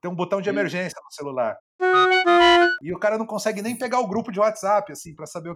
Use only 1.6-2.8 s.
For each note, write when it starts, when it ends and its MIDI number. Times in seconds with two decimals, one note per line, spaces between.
1.81 2.14 66
1.93 2.04 87
2.10 2.24 78
2.26 2.62 65
2.26 2.37 87
2.39 2.56 83
2.61 2.74 90